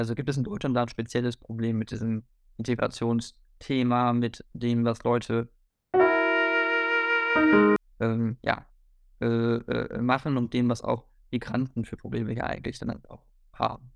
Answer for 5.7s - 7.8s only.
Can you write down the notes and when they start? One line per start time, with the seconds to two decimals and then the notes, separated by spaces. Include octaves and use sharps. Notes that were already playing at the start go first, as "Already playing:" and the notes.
5.94 F#4
6.00 E4 A#4
7.35 D#4
7.52 G#3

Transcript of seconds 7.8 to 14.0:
ähm, ja, äh, äh, machen und dem, was auch Migranten für Probleme hier eigentlich dann auch haben?